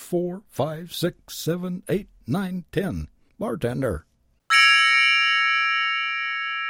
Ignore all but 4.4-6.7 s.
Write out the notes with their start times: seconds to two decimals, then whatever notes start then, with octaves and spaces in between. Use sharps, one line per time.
4.50 E6 G#6 A#6 C#7 D7 F7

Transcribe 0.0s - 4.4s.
four, five, six, seven, eight, nine, ten. Bartender.